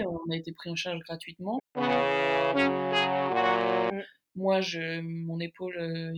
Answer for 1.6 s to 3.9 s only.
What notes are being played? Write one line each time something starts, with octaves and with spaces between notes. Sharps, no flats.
C#3 E3 B3
C#3 F#3 C#4
G#4
A#2 F#3 F#4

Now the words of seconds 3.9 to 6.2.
Mm. Moi, je, mon épaule